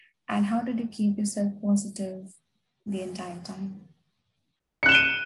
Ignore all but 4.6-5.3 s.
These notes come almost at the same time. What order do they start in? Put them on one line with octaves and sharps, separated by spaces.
C#7 F#6 E7 G7 D#7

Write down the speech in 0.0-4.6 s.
And how did you keep yourself positive the entire time?